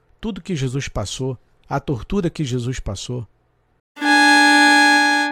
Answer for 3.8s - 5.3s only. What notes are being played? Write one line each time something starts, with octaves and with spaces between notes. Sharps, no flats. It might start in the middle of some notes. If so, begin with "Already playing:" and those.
D4 G#5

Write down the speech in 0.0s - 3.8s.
tudo que Jesus passou, a tortura que Jesus passou,